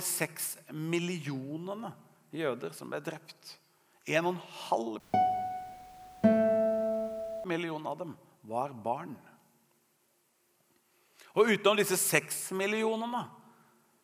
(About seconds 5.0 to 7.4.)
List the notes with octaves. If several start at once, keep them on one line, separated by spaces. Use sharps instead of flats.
F#5
A3